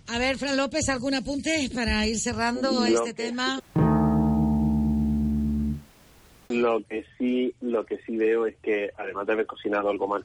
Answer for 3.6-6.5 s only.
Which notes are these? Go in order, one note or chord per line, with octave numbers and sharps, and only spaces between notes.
D2 D#3